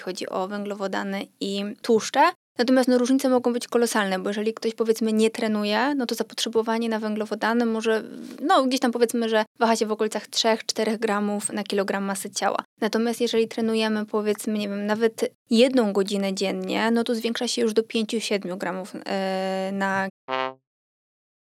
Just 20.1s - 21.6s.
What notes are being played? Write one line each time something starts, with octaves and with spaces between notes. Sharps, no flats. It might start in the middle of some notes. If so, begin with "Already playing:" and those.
C3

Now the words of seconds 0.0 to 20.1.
chodzi o węglowodany i tłuszcze. Natomiast no, różnice mogą być kolosalne, bo jeżeli ktoś powiedzmy nie trenuje, no to zapotrzebowanie na węglowodany może, no gdzieś tam powiedzmy, że waha się w okolicach 3-4 gramów na kilogram masy ciała. Natomiast jeżeli trenujemy powiedzmy, nie wiem, nawet jedną godzinę dziennie, no to zwiększa się już do 5-7 gramów e, na